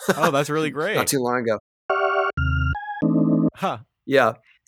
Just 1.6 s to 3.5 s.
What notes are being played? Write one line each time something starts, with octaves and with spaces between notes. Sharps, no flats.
G4 D5 E5 F#5 C#6 F6
D#2 C3 F6
G#5
E3 A3 C4 D4 D#4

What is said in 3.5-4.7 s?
Huh. Yeah.